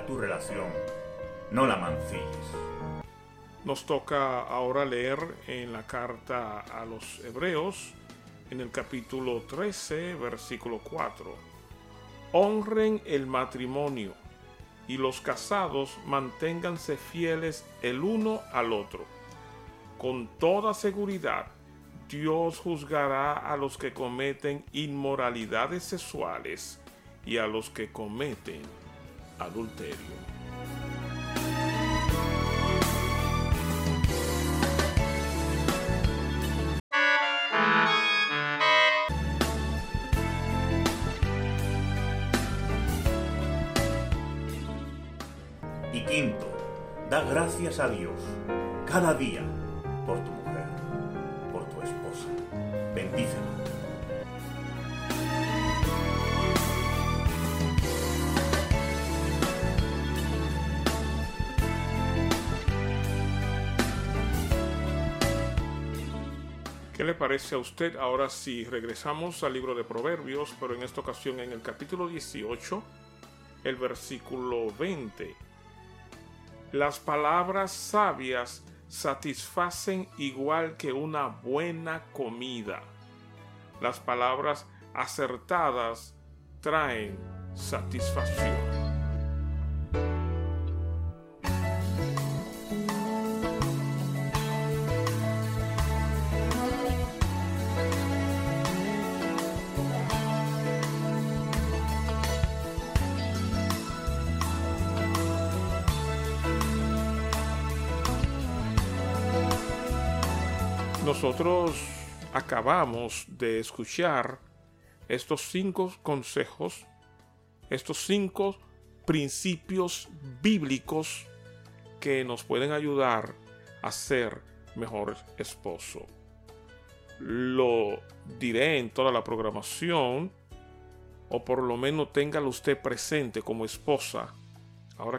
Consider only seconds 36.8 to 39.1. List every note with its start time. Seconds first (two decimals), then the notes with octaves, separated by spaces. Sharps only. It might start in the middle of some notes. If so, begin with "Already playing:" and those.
36.92 D4 C#5 B5
37.22 F5
37.52 E3 G#3 A3
37.86 C#6 D#6 G#6
38.29 D3
38.60 C5 D#5 B5 C#6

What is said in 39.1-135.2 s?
Y quinto, da gracias a Dios cada día por tu mujer, por tu esposa. Bendícela. ¿Qué le parece a usted ahora si regresamos al libro de Proverbios, pero en esta ocasión en el capítulo 18, el versículo 20? Las palabras sabias satisfacen igual que una buena comida. Las palabras acertadas traen satisfacción. Nosotros acabamos de escuchar estos cinco consejos, estos cinco principios bíblicos que nos pueden ayudar a ser mejor esposo. Lo diré en toda la programación, o por lo menos téngalo usted presente como esposa. Ahora